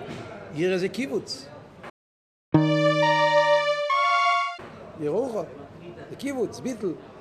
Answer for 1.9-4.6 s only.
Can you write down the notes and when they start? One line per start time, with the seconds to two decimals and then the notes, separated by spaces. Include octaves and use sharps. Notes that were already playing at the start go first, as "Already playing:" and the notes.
2.54 D#3 D5
3.03 A#5
3.90 F5 C#6